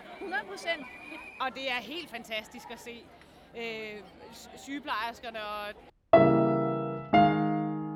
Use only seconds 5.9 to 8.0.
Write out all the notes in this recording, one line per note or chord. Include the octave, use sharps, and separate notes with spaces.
C#3 E3 G3 A#3 E5
D#3 G#3 F5